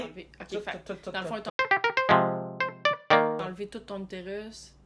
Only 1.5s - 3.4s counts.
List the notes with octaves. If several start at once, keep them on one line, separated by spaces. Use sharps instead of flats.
C5
G4
A#4
C5
C3 F3 G#3
C5
D5
D#3 A#3 D5